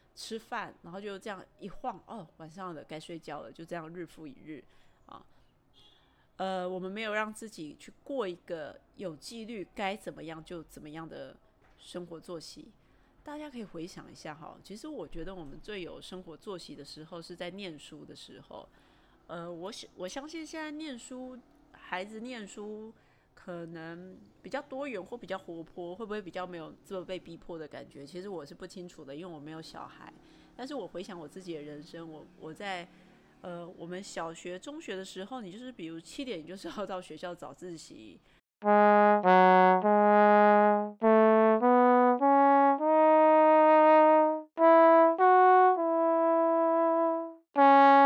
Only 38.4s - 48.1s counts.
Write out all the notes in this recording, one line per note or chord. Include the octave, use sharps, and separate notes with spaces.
G#3
F#3
G#3
A3
B3
C#4
D#4
E4
F#4
E4
C#4